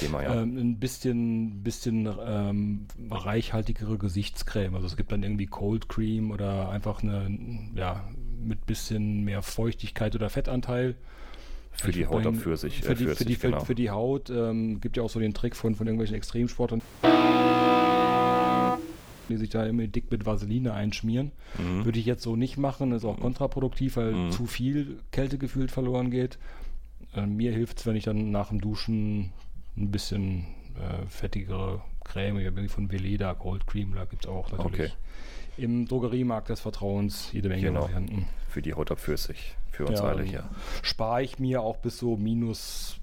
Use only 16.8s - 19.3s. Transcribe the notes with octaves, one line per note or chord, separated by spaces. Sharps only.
B1 B3 D#4 E4 B4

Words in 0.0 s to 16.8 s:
Thema, ja. Ähm, ein bisschen, bisschen ähm, reichhaltigere Gesichtscreme. Also es gibt dann irgendwie Cold Cream oder einfach eine, ja, mit bisschen mehr Feuchtigkeit oder Fettanteil. Für die Haut ab für sich. Für die, für die, genau. für die Haut ähm, gibt ja auch so den Trick von, von irgendwelchen Extremsportlern,